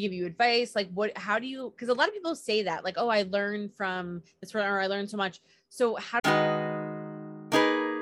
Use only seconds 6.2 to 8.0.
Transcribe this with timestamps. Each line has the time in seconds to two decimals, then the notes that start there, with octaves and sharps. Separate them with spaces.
6.24 D#3 G#3 D#4 F#4 B4
7.52 A#3 D#4 G#4 B4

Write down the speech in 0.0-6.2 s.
give you advice? Like what how do you because a lot of people say that like oh I learned from this or I learned so much. So how